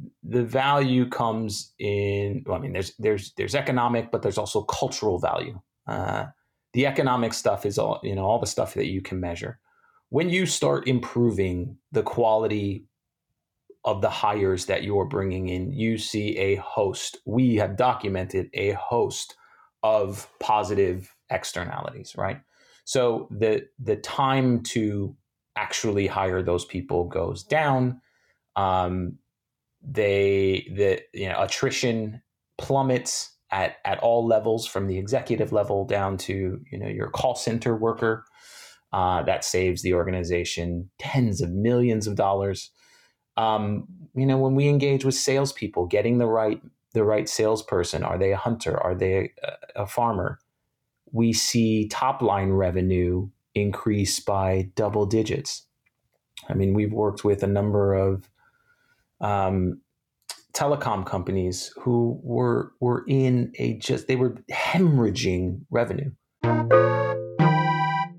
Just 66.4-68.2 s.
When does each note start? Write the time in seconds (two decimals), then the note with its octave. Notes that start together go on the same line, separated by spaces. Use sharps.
66.44 A#2 D#4
66.71 F3 F4 A4 C5 C#5
67.39 D#3 F3 G5 B5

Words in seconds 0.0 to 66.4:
the value comes in. Well, I mean, there's there's there's economic, but there's also cultural value. Uh, the economic stuff is all you know, all the stuff that you can measure. When you start improving the quality of the hires that you're bringing in, you see a host. We have documented a host of positive externalities, right? So the the time to actually hire those people goes down. Um, they the you know attrition plummets at at all levels from the executive level down to you know your call center worker. Uh, that saves the organization tens of millions of dollars. Um, you know when we engage with salespeople getting the right the right salesperson are they a hunter? Are they a, a farmer? We see top line revenue increase by double digits. I mean, we've worked with a number of um, telecom companies who were were in a just they were hemorrhaging revenue